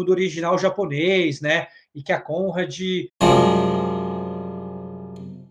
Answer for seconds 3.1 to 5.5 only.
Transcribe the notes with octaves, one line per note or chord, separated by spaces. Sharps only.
F#2 C3 F3 G3 G#3